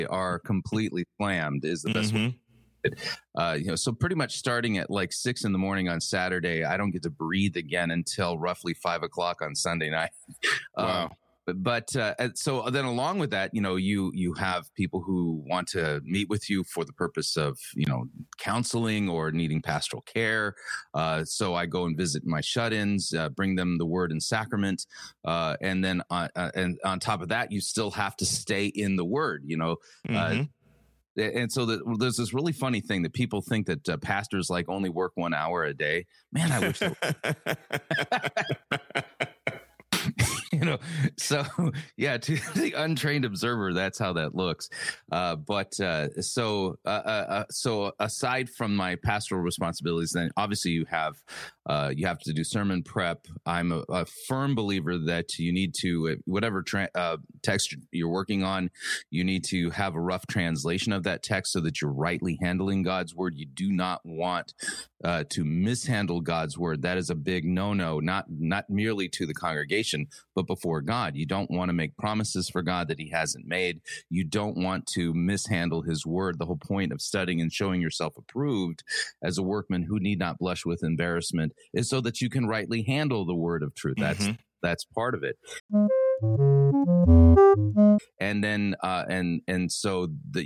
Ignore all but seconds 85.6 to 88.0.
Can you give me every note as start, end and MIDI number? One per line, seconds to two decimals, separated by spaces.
85.72 85.85 56
85.89 86.13 72
86.21 86.32 45
86.37 86.68 49
86.72 86.82 61
86.85 87.05 53
87.05 87.35 40
87.36 87.54 67
87.55 87.69 44
87.74 87.95 56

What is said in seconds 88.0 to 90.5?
and then uh and and so that